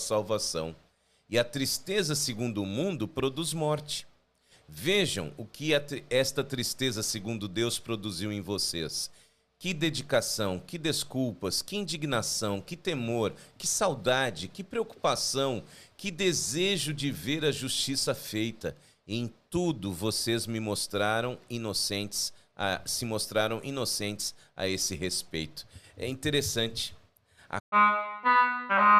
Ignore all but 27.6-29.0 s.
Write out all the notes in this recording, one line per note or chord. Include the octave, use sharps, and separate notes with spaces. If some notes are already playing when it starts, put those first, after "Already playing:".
G#3
B3
G3
G#3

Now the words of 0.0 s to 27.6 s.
salvação. E a tristeza, segundo o mundo, produz morte. Vejam o que esta tristeza, segundo Deus, produziu em vocês. Que dedicação, que desculpas, que indignação, que temor, que saudade, que preocupação, que desejo de ver a justiça feita. Em tudo vocês me mostraram inocentes, a, se mostraram inocentes a esse respeito. É interessante. A